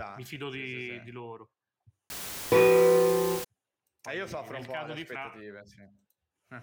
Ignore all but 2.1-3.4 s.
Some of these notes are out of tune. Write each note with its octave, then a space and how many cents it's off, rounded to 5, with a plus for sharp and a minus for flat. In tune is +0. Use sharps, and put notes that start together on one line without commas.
F3 +0 F#4 +45 B4 +0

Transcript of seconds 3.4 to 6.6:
Eh, io soffro un po' di aspettative,